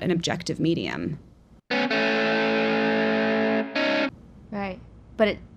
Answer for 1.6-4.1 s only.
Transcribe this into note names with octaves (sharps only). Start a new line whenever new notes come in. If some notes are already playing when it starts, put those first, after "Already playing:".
B3 C#4
A3 C#4
C#4 D#4